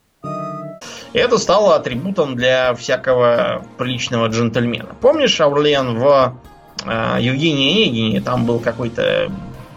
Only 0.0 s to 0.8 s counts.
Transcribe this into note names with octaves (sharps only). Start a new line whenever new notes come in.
D3 D#3 F#3 D#5 E5 D#6